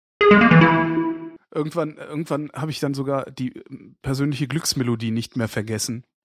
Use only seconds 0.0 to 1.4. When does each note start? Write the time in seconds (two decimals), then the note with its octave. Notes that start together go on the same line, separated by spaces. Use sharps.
0.21 G#4
0.31 G#3
0.41 A#3
0.51 E3
0.61 E4